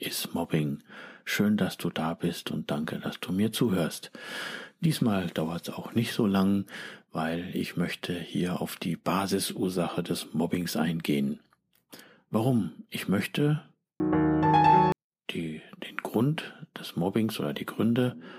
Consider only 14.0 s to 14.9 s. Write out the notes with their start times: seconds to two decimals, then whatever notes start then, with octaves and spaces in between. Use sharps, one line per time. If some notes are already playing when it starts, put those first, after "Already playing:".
Already playing: D#2 D#3 F#3
14.13 D#2
14.43 D#2 A5
14.54 G#5
14.64 A5
14.72 F#3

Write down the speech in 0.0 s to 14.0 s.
Is Mobbing. Schön, dass du da bist und danke, dass du mir zuhörst. Diesmal dauert es auch nicht so lang, weil ich möchte hier auf die Basisursache des Mobbings eingehen. Warum? Ich möchte